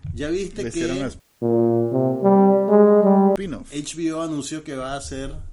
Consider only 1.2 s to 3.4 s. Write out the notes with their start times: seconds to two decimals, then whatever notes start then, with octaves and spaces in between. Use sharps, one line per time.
1.42 A#2
1.92 C3
2.23 G3
2.69 G#3
3.03 G3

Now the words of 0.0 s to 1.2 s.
ya viste Le que.